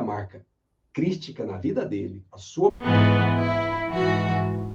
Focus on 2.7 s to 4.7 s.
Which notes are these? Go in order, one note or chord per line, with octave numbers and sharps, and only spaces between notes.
G#2 E3 B3
E4
G#2 E3 F#4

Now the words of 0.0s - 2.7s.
marca crística na vida dele, a sua